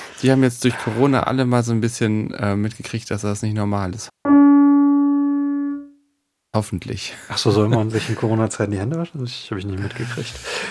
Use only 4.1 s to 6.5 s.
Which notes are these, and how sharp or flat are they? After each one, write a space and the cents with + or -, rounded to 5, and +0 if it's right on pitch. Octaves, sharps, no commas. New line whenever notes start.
C#4 +45